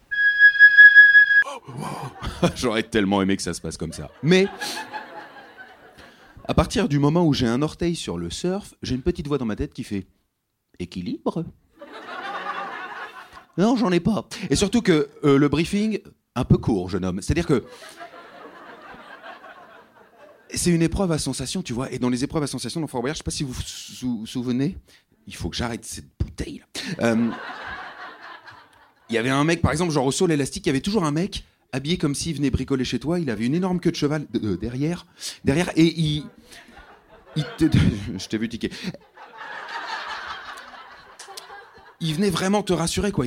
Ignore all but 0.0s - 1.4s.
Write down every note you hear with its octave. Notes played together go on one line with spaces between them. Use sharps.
G#6
G#6